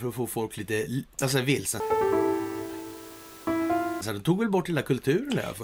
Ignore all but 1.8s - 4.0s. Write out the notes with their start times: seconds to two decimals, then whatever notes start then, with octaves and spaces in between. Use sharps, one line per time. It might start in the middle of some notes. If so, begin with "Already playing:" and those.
Already playing: A4
1.90 A4
2.01 G4
2.12 E4
3.47 E4
3.70 F4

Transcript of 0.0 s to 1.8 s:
för att få folk lite alltså, vilsna?